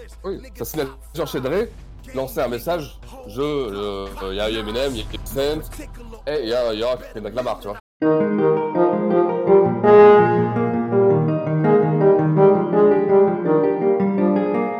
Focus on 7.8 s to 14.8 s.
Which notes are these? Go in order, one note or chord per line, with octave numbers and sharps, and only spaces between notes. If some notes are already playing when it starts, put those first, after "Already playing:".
D#3 D#4
G#3
D#3 G4
A#4
F3 D#4
G#3
F3 G4
A#4
F3 G3
A#2
G#3 A#3
A#2
F3
A#2
A#3
A#2
G3 A#3
D#3
D#4
D#3
G#3 A#3
D#3
G3 D#4
D#3
G3 G#3
F3
G#3 D4
G4
G3 G#3
F3
D#3 D4
G4
G3 A#3
G3
F3 D4
G#4
A#3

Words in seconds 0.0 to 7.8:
Oui, sa signature chez Dre, lancer un message, je, euh, il y a Eminem, il y a 50 Cent, et il y a, il y a Kendrick Lamar, tu vois.